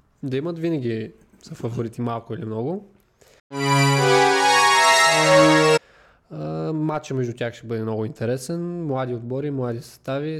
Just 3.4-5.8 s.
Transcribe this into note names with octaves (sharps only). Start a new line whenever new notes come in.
C#3 B5 D7
G4 B4 F#5 G#5
G#5 A#5 C#6 A#6
E5 A#5 E6 A#6 C7
D#3 C#5
A#4 E7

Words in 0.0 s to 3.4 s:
да имат, винаги са фаворити малко или много.